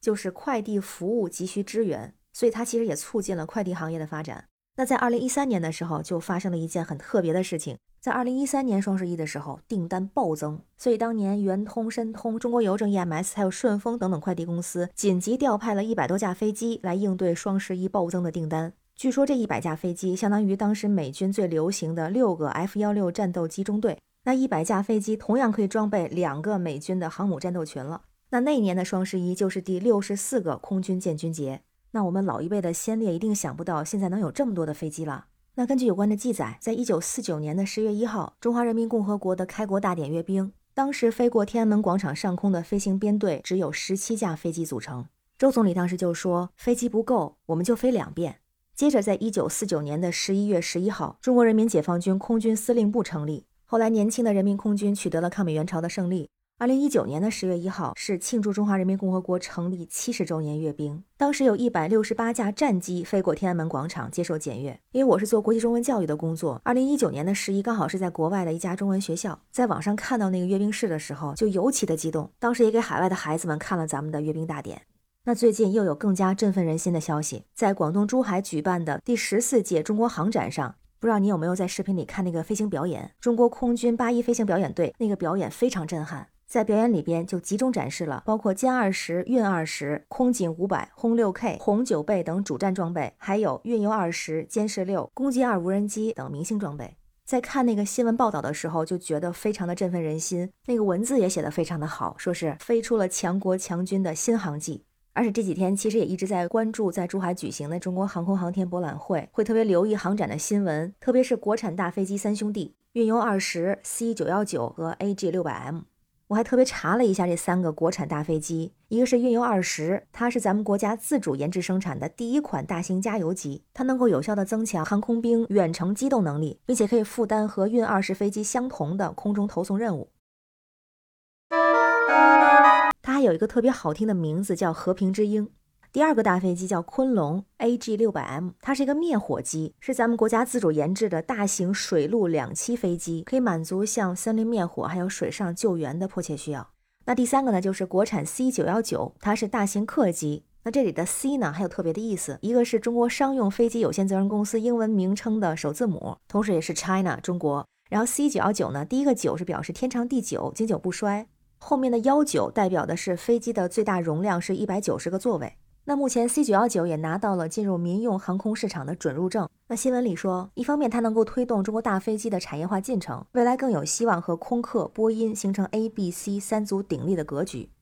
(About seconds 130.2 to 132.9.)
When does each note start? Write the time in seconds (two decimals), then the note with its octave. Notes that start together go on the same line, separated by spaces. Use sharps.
131.52 E4 D5
131.73 A#4
132.08 C#4 D#4 F#5 G#5
132.40 D4 G#5
132.64 D#5 B5 D#6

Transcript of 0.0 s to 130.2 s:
就是快递服务急需支援，所以它其实也促进了快递行业的发展。那在二零一三年的时候，就发生了一件很特别的事情。在二零一三年双十一的时候，订单暴增，所以当年圆通、申通、中国邮政、EMS 还有顺丰等等快递公司紧急调派了一百多架飞机来应对双十一暴增的订单。据说这一百架飞机相当于当时美军最流行的六个 F 幺六战斗机中队。那一百架飞机同样可以装备两个美军的航母战斗群了。那那年的双十一就是第六十四个空军建军节。那我们老一辈的先烈一定想不到，现在能有这么多的飞机了。那根据有关的记载，在一九四九年的十月一号，中华人民共和国的开国大典阅兵，当时飞过天安门广场上空的飞行编队只有十七架飞机组成。周总理当时就说：“飞机不够，我们就飞两遍。”接着，在一九四九年的十一月十一号，中国人民解放军空军司令部成立，后来年轻的人民空军取得了抗美援朝的胜利。二零一九年的十月一号是庆祝中华人民共和国成立七十周年阅兵，当时有一百六十八架战机飞过天安门广场接受检阅。因为我是做国际中文教育的工作，二零一九年的十一刚好是在国外的一家中文学校，在网上看到那个阅兵式的时候，就尤其的激动。当时也给海外的孩子们看了咱们的阅兵大典。那最近又有更加振奋人心的消息，在广东珠海举办的第十四届中国航展上，不知道你有没有在视频里看那个飞行表演？中国空军八一飞行表演队那个表演非常震撼。在表演里边就集中展示了包括歼二十、运二十、空警五百、轰六 K、红九倍等主战装备，还有运油二十、歼十六、攻击二无人机等明星装备。在看那个新闻报道的时候，就觉得非常的振奋人心。那个文字也写得非常的好，说是飞出了强国强军的新航迹。而且这几天其实也一直在关注在珠海举行的中国航空航天博览会，会特别留意航展的新闻，特别是国产大飞机三兄弟运油二十、C 九幺九和 AG 六百 M。我还特别查了一下这三个国产大飞机，一个是运油二十，它是咱们国家自主研制生产的第一款大型加油机，它能够有效的增强航空兵远程机动能力，并且可以负担和运二十飞机相同的空中投送任务。